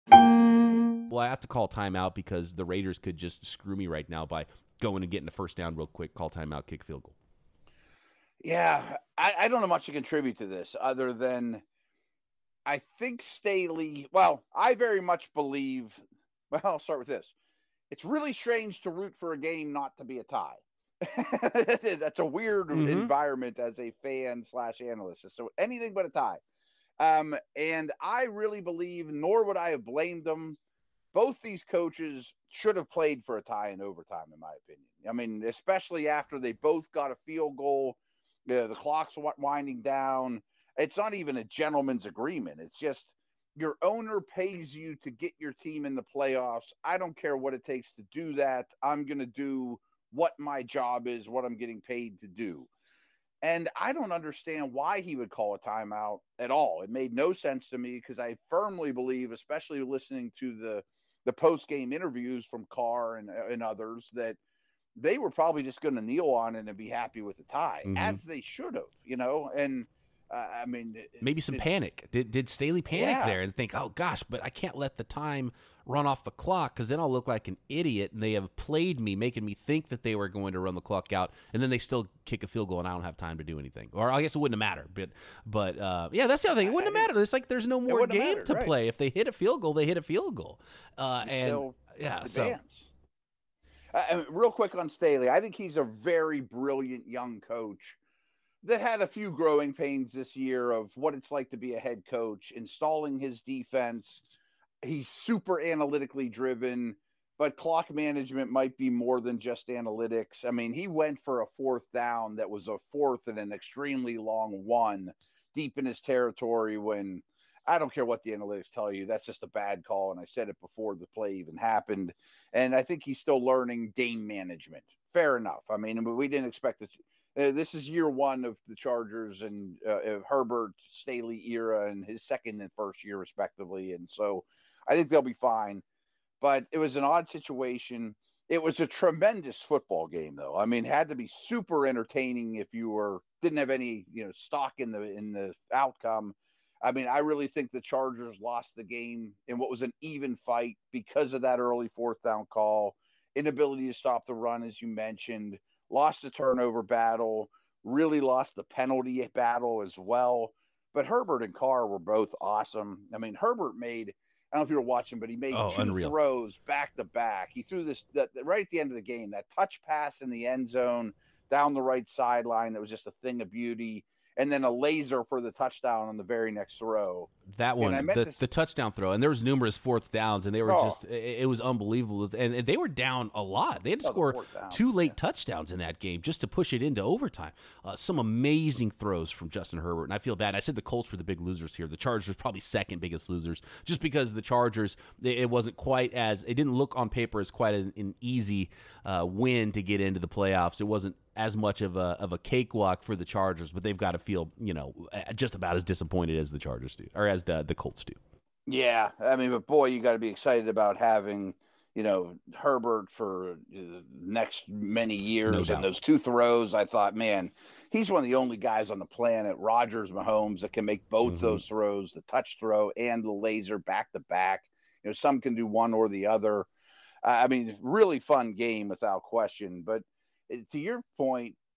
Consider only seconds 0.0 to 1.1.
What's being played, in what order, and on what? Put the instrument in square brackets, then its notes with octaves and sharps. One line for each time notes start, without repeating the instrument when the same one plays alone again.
[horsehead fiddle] A#3 [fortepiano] G5